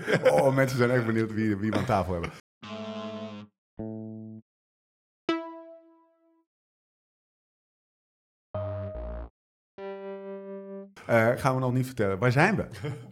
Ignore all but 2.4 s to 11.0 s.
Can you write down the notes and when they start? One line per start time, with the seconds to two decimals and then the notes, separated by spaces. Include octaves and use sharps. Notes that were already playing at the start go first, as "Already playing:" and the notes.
2.64 G#2 A3
3.79 A2
5.29 E4
8.54 G2 D#5
8.95 A#1
9.78 G3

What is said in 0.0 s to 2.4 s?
Oh, mensen zijn echt benieuwd wie, wie we aan tafel hebben.